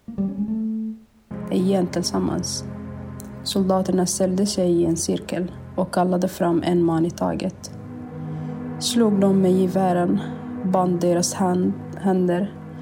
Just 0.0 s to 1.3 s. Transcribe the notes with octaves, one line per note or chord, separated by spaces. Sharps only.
A#3
G3
C#4
G#3
A3